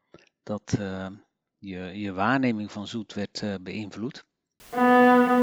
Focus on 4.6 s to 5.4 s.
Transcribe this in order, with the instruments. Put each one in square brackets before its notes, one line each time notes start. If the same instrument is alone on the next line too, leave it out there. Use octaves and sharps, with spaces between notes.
[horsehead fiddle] B3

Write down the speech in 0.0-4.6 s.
dat je, je waarneming van zoet werd beïnvloed.